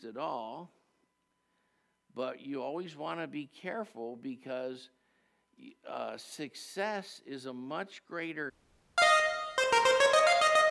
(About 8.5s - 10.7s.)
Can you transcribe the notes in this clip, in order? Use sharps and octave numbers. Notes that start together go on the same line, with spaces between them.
F5
D#5
C5
A#4
C5
C#5
D#5
F5
D#5
D#5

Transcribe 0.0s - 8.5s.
at all. But you always want to be careful because uh, success is a much greater